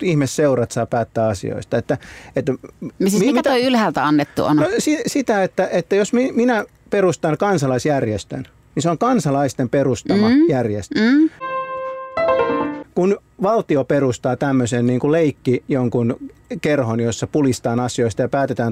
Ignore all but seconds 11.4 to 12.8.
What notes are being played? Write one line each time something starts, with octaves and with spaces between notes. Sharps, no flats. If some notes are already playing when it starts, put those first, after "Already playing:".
Already playing: C5
E5
C5
A#4
D4
D4